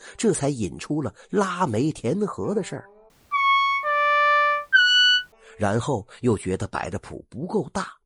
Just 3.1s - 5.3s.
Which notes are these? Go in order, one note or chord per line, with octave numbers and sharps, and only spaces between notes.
C#6
D5
F#6